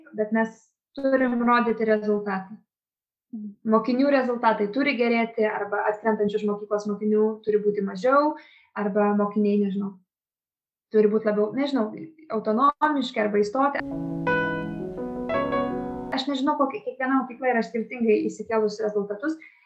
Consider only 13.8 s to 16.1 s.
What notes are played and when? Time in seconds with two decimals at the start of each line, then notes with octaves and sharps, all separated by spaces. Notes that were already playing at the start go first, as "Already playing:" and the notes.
Already playing: C#3 C#4
13.91 E3
14.09 E3
14.27 G#2 B4
14.45 E3
14.62 G#2
14.80 F#3
14.97 B3
15.16 B3
15.29 E5
15.33 C#2 C#5
15.52 B3 C#5
15.70 F#3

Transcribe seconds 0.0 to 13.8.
bet mes turim rodyti rezultatą. Mokinių rezultatai turi gerėti, arba atkrentančių iš mokyklos mokinių turi būti mažiau, arba mokiniai, nežinau, turi būti labiau, nežinau, autonomiški arba įstoti.